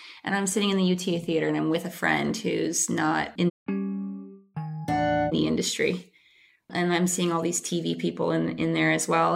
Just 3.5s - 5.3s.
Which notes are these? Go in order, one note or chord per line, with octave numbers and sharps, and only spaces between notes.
G3 C#4
D#3 G#5
D#2 A2 E3 D4 F#5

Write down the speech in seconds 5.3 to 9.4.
the industry. And I'm seeing all these TV people in, in there as well.